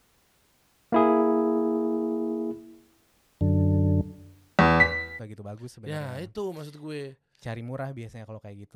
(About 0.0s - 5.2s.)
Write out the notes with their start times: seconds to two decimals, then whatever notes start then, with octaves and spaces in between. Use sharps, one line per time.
0.92 A#3 E4 G#4
3.41 F#2 D3
4.59 E2
4.80 B6